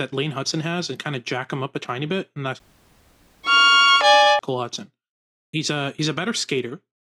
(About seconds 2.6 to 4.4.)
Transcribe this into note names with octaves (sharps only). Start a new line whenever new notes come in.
C#6 F6
D5 G#5